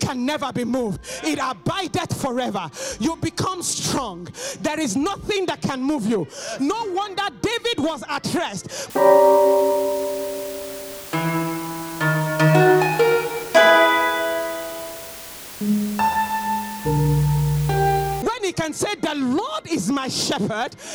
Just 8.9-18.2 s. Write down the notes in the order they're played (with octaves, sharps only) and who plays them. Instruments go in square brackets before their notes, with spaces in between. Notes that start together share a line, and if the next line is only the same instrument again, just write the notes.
[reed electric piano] C#4 G4 C#5 D5 A#5 B5
[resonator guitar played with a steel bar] E3
D#3
D#3
F#4
G#5
A#4
[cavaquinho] E4 G#4 B4
[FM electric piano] G#3
[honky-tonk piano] A5
[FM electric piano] B1 D3 A#4
[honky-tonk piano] G4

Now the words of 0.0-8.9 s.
can never be moved. It abideth forever. You become strong. There is nothing that can move you. No wonder David was at rest